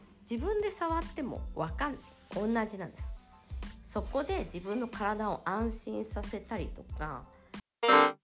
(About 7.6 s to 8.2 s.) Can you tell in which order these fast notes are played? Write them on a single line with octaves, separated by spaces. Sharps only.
A#3 G3 C4 D3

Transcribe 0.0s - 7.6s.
自分で触っても分かんない同じなんです。そこで自分の体を安心させたりとか、